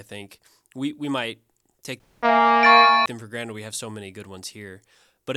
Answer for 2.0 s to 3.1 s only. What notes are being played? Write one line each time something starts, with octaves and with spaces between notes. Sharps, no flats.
A#3 E5 F5 G#5
C#6 A6 D7